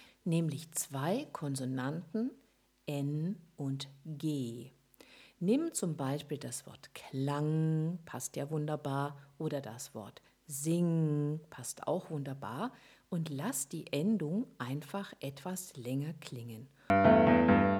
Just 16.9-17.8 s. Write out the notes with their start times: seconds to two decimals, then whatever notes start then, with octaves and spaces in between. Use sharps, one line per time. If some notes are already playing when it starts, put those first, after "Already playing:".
Already playing: G2
17.04 E2 A3
17.27 E2
17.48 G2